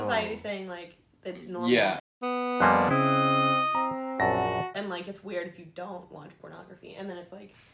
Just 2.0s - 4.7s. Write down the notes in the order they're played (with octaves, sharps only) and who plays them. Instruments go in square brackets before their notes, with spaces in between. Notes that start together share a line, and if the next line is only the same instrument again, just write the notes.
[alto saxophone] B3
[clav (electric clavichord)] F2 G3 A#3 [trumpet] D4 [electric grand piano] G#5 C6 F#6
[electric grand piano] C#3 [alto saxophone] C4 [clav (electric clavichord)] E4 [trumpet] D#5
[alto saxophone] C4 [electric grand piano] A#5
[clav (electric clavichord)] A#1 F#2 [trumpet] F#4 [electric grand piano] A5 A#6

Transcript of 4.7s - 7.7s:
and like it's weird if you don't watch pornography, and then it's like